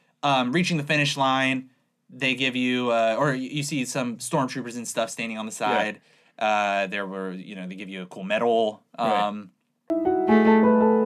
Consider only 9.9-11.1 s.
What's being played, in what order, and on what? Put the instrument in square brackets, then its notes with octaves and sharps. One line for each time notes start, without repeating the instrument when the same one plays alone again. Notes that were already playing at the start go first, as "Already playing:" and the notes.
Already playing: [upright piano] D#4 E4 E5
F#4 F#5
[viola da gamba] A3 [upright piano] G#4 G#5
[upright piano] A4 A5
B4 B5
A4 A5